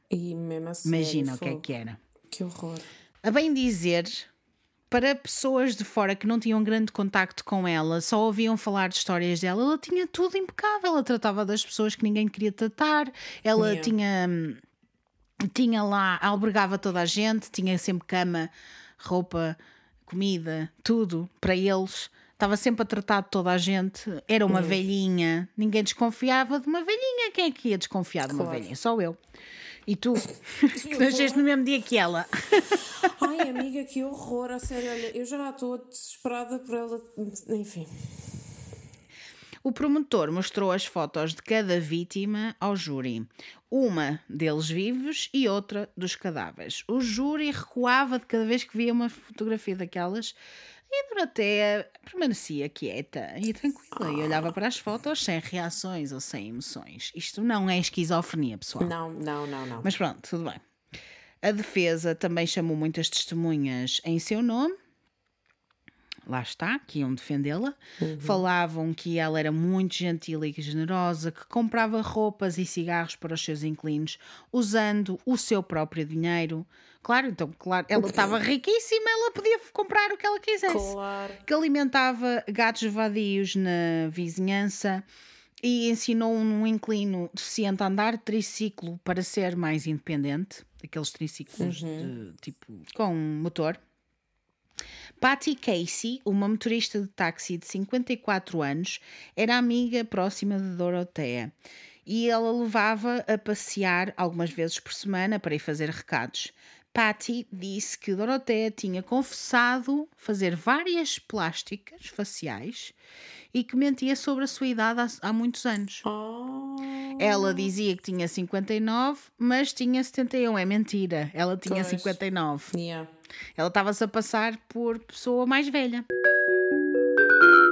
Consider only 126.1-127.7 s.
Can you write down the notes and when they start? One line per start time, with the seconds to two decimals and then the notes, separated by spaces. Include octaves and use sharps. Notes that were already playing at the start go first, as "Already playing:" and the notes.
Already playing: F#4 B4 G#6
126.24 D5 G#6
126.48 F#4
126.71 D4
126.95 B4
127.17 G#4 G6
127.30 F#6
127.41 F4 F6
127.53 E6